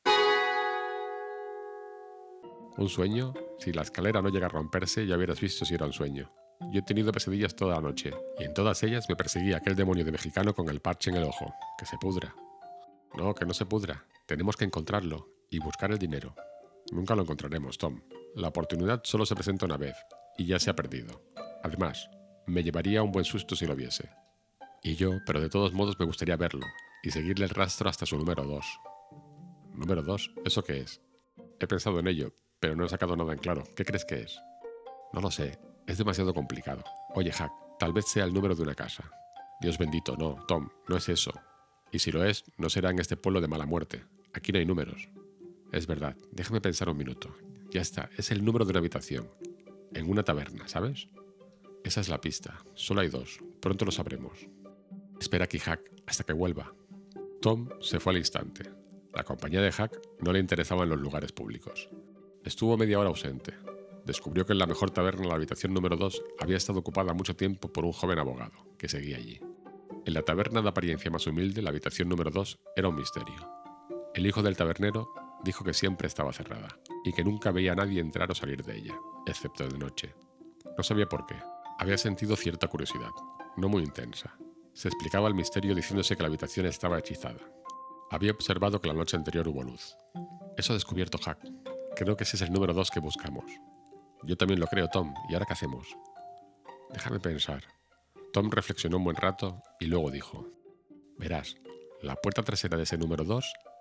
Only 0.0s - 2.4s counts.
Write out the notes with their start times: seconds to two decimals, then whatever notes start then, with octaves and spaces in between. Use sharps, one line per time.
0.06 F#4 G#4 B4